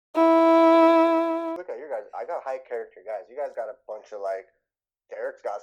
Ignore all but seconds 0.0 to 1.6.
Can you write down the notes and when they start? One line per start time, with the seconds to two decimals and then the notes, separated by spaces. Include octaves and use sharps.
0.16 E4